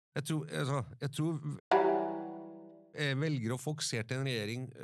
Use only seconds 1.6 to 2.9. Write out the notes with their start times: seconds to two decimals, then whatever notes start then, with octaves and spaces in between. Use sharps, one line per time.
1.71 E3 F#3 G3